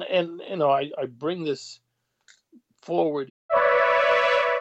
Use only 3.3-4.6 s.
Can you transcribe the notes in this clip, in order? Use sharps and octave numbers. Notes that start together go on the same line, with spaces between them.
B4 C#5 D5 E5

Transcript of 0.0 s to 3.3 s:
and you know, I, I bring this forward